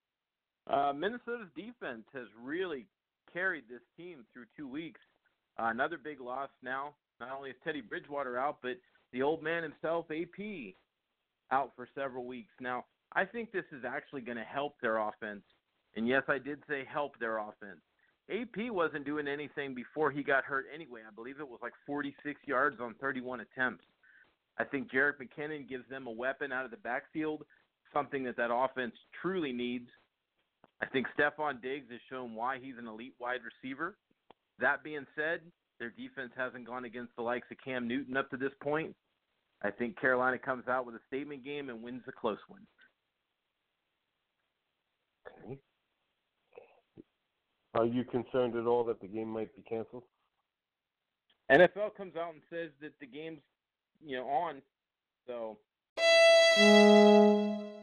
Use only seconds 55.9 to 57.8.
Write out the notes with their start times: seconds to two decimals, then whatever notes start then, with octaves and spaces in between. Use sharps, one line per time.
56.00 E5
56.58 G#3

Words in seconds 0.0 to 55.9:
Uh, Minnesota's defense has really carried this team through two weeks. Uh, another big loss now. Not only is Teddy Bridgewater out, but the old man himself, AP, out for several weeks. Now, I think this is actually going to help their offense. And yes, I did say help their offense. AP wasn't doing anything before he got hurt anyway. I believe it was like 46 yards on 31 attempts. I think Jerick McKinnon gives them a weapon out of the backfield, something that that offense truly needs. I think Stefon Diggs has shown why he's an elite wide receiver. That being said, their defense hasn't gone against the likes of Cam Newton up to this point. I think Carolina comes out with a statement game and wins a close one. Okay. Are you concerned at all that the game might be canceled? NFL comes out and says that the game's, you know, on. So